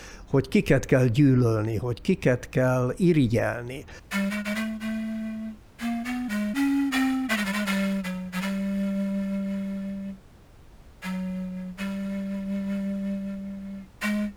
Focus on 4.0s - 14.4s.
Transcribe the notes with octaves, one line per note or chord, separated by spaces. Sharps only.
G3
G#3
G#3
A3
A3
A#3
B3
G#3
C#4
C4
A3
G#3
G3
G#3
G3
F#3
F#3
G3
F#3
G3
G#3